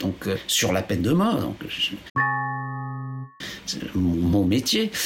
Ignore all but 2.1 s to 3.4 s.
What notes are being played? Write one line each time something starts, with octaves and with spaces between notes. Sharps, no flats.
C3 G#4 G#5 C#6 A6 A#6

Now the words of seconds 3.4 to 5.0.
mon, mon métier,